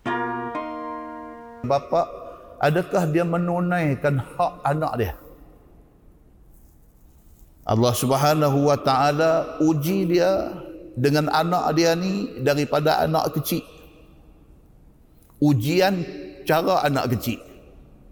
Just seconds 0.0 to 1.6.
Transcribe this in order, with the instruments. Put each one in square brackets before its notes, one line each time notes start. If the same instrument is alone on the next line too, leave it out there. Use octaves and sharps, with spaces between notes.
[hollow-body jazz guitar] B2 F4 [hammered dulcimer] A#3 A#4
[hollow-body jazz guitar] D#4 [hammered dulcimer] C6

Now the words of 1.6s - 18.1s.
bapa adakah dia menunaikan hak anak dia Allah Subhanahu wa taala uji dia dengan anak dia ni daripada anak kecil ujian cara anak kecil